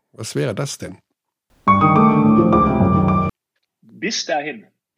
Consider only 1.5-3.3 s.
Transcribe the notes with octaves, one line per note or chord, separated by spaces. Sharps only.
G2 C#6
D#3 D#6
A3 D6
D3
A2
F3
C#2 D6
C3
F#2
D#3
D6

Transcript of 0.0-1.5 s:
Was wäre das denn?